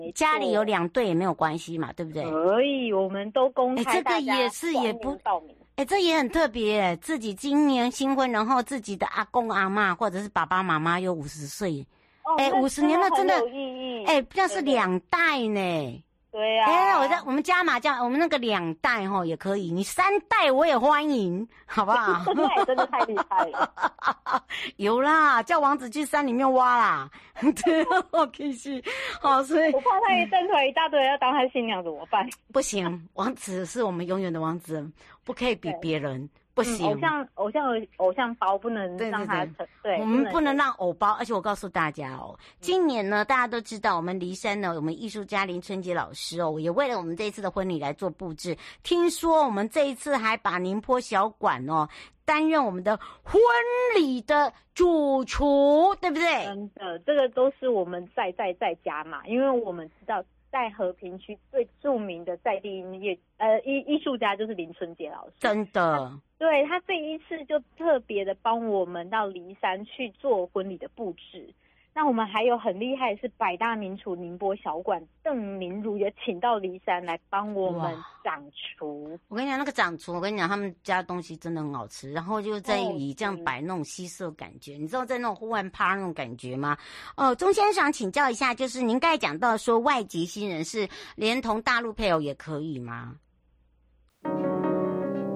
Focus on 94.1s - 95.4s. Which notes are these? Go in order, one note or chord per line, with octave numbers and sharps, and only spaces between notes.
G#1 F#2 D3 F#3 C#4 D#4
C#4
C#4 D#4
D4
C2 C3 D#3 G3 C#4
C#4